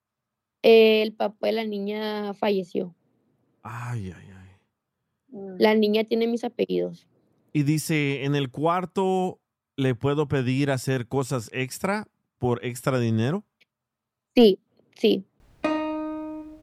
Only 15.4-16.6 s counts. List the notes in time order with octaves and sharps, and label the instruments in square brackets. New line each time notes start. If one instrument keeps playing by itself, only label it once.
[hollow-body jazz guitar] D#4